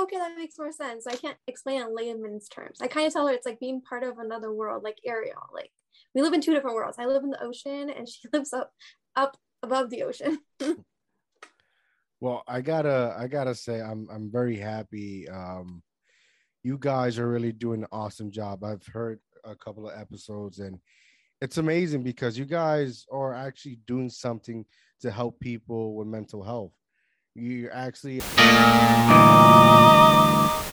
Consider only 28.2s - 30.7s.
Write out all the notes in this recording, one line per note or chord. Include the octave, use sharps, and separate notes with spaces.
A#2 A3 A#3 D#5
D2 G2 E3 D#5 A#5 D6